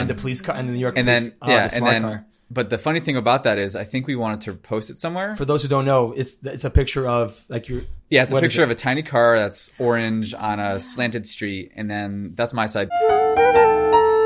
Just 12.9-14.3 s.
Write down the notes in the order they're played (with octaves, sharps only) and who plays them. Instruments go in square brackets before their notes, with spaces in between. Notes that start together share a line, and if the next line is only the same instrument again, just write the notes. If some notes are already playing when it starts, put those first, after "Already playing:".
Already playing: [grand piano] F5
[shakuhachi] A4
[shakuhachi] G#4 [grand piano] F#5
[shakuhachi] A4
[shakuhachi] A#4 [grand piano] G5
[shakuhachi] B4
[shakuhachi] A#4 [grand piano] A5
[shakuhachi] A4
[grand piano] A#5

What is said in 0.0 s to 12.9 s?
And the police car and the New York and police, then oh, yeah the and then car. but the funny thing about that is I think we wanted to post it somewhere. For those who don't know, it's it's a picture of like your Yeah, it's a picture it? of a tiny car that's orange on a slanted street, and then that's my side.